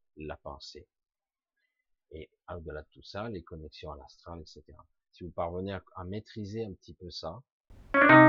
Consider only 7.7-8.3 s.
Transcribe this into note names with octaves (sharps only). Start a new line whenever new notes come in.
C#4
D4
C3 D#4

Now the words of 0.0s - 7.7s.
la pensée. Et au-delà de tout ça, les connexions à l'astral, etc. Si vous parvenez à, maîtriser un petit peu ça,